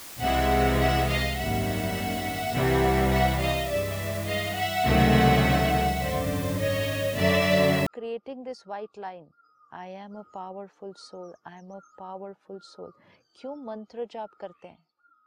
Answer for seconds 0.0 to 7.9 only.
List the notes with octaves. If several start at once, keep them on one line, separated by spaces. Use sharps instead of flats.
C2 C3 E3 G#3 E5 F#5
E5 F#5
D#5 F5
G#1 F#2 D#3 G3 A#3 E5 F#5
C2 C3 E3 G3
E5 F#5
D#5 F5
G2 E3 G#3 D5 E5
D#5 F5
E5 F#5
C#2 C3 D#3 F#3 A3
G#1 F#2 D3 C5 D5
C#5 D#5
F#2 D3 F#3 D5 E5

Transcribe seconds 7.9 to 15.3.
creating this white line I am a powerful soul I am a powerful soul क्यों मंत्र जाप करते हैं?